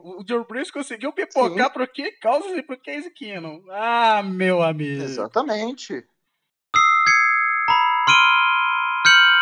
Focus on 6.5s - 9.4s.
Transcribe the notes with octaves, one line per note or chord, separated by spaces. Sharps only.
D#6 E6 C7
G#6 C7 C#7
A#5 B5
C6 F6 D7 D#7 G7
F6 G6 C#7 F#7